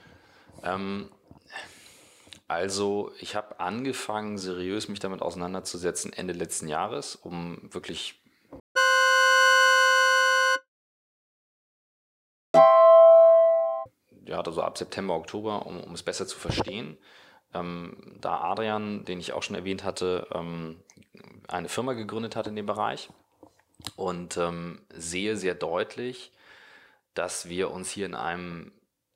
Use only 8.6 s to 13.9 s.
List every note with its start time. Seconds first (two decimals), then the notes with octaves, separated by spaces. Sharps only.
8.76 C5 F#6
12.54 E5 G5 C6 C#6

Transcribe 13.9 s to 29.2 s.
ja, also ab September, Oktober, um, um es besser zu verstehen. Ähm, da Adrian, den ich auch schon erwähnt hatte, ähm, eine Firma gegründet hat in dem Bereich und ähm, sehe sehr deutlich, dass wir uns hier in einem